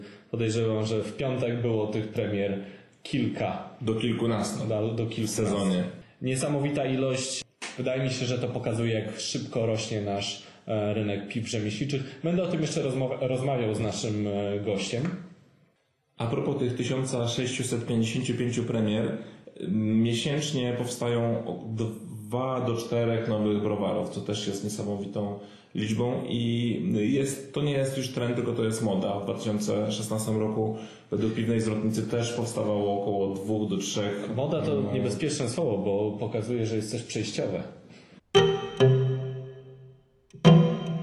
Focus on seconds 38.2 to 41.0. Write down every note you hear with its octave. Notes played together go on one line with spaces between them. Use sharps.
G4 A4 A#4
C3
E3 F#3 F4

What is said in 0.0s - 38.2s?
podejrzewam, że w piątek było tych premier kilka Do kilkunastu. do, do kilku W sezonie. Niesamowita ilość. Wydaje mi się, że to pokazuje, jak szybko rośnie nasz e, rynek piw rzemieślniczych. Będę o tym jeszcze rozmaw- rozmawiał z naszym e, gościem. A propos tych 1655 premier, miesięcznie powstają 2 do 4 nowych browarów, co też jest niesamowitą liczbą i jest, to nie jest już trend, tylko to jest moda. W 2016 roku według Piwnej Zwrotnicy też powstawało około 2 do 3. Moda to niebezpieczne słowo, bo pokazuje, że jest coś przejściowe.